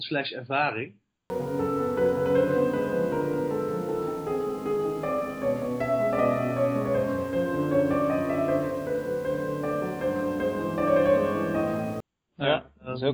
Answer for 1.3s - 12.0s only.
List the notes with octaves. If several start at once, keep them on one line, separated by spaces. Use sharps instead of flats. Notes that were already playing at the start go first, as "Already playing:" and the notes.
Already playing: F#2 F#3 B3 A#4 B4
C#3
F#2 A4
B3
F#3 B4
C#3
B4
D3 C5
B3
G#3 B4
F3
D3 A#4
B3
G#3 A4
F3
D#3 A4
D#3
C4 G#4
G#3
D#3 G#4
D#3
C4 D5
G#3
B2 C#5
B2
C#4 E5
G#3
D5
B2 D#5
B2
C#4 C#5
G#3
C#5
F#2 C5
F#2
F3 C5
D3
F#2 C#5
F#2 D5
F3 D#5
D3 E5
D3 C5
D3
A3 B4
F#3
D3 C5
D3
A3 D5
F#3
G2 C5
G2
G#3 C5
E3
G2 D5
C#5
G2 C5
C#5
G#3
E3
A2 D#5
A2